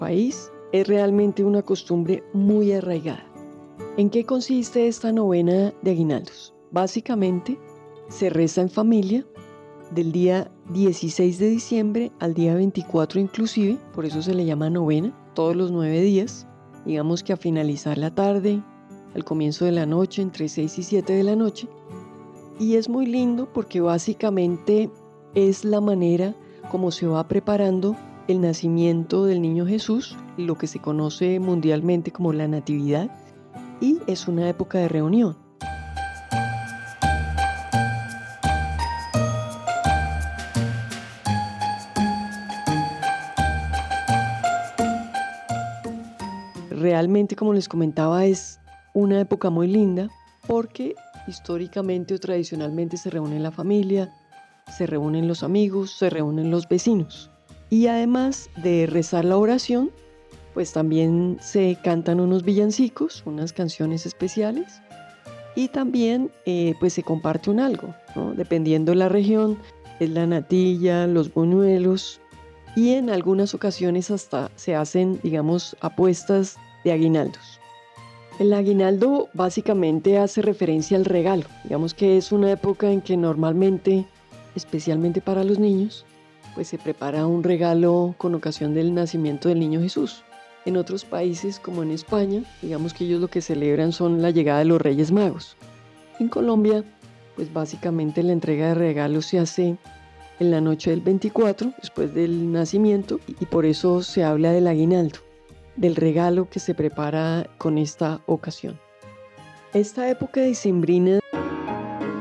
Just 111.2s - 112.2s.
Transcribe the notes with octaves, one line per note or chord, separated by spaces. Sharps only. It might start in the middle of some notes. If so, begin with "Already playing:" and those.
Already playing: C#5
E2 D#3 F#3 C#4
A#2 G#3 D#4 G#5
D#3 G#3 C#4